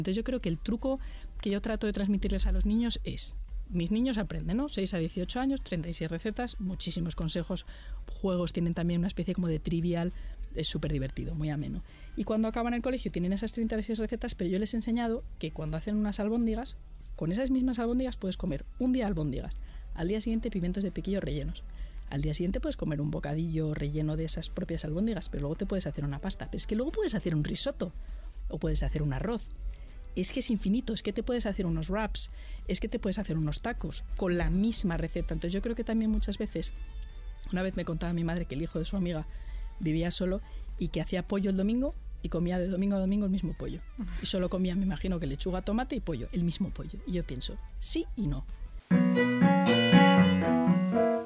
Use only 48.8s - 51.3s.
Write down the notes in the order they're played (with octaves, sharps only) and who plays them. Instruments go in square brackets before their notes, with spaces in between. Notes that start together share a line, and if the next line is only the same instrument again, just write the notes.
[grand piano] F#3 B3
[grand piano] B2 [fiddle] B4
[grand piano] F#3 C#4
[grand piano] A#2 [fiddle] B4
[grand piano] F#3 C#4
F#2
E3 B3
F#3
A#3 E4 B4